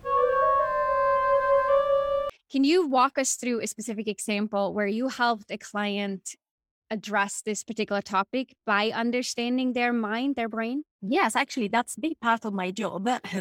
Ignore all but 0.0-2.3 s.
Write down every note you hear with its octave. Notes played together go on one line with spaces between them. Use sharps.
B4 C#5
D5
C5
C#5
D#5
C5 D5
C#5
D5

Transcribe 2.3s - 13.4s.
Can you walk us through a specific example where you helped a client address this particular topic by understanding their mind, their brain? Yes, actually, that's a big part of my job,